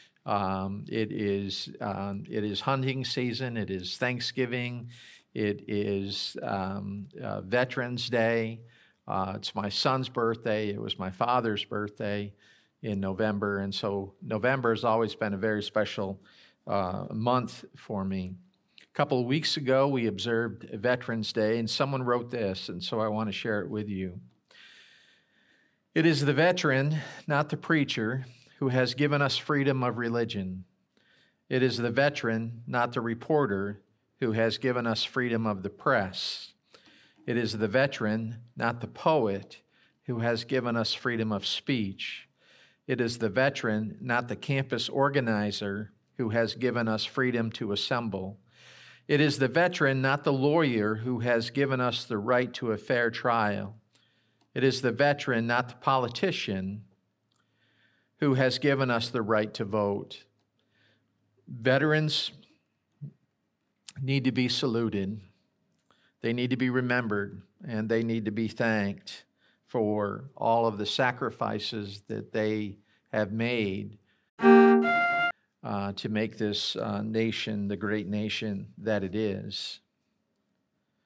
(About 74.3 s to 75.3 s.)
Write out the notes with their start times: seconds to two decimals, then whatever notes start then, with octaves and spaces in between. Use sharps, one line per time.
74.40 A#3 G4
74.83 F5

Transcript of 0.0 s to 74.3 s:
Um, it is um, it is hunting season. It is Thanksgiving. It is um, uh, Veterans Day. Uh, it's my son's birthday. It was my father's birthday in November. And so November has always been a very special uh, month for me. A couple of weeks ago, we observed Veterans Day, and someone wrote this, and so I want to share it with you. It is the veteran, not the preacher, who has given us freedom of religion. It is the veteran, not the reporter, who has given us freedom of the press. It is the veteran, not the poet, who has given us freedom of speech. It is the veteran, not the campus organizer, who has given us freedom to assemble. It is the veteran, not the lawyer, who has given us the right to a fair trial. It is the veteran, not the politician, who has given us the right to vote. Veterans need to be saluted, they need to be remembered, and they need to be thanked for all of the sacrifices that they have made